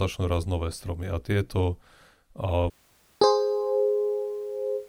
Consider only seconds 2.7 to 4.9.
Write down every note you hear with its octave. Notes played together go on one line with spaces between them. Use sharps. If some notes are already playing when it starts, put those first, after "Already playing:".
G#4 C5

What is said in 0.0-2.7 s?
začnú raz nové stromy a tieto a